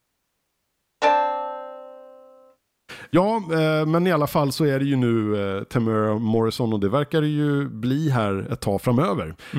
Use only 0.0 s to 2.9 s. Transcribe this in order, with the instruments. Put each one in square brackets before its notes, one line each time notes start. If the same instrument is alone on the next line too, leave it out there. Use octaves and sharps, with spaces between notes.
[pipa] C4 D4 D5 A5